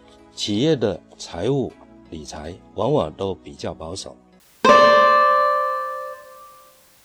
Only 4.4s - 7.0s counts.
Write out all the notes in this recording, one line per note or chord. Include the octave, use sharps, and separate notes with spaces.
C5 D5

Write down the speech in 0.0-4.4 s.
企业的财务理财往往都比较保守，